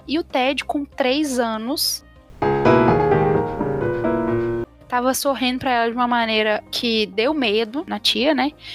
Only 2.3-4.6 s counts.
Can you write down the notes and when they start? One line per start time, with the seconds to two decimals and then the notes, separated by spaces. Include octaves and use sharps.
2.42 C#2 G#4
2.65 B2 A#3 E4 B4
2.88 D#2 G#4
3.00 G#4
3.11 D#3 G#3 G4
3.22 G#4
3.34 D#2 A#4
3.58 C#3 G3
3.81 A#2 B4
4.04 A#3 E4 B4
4.28 A#2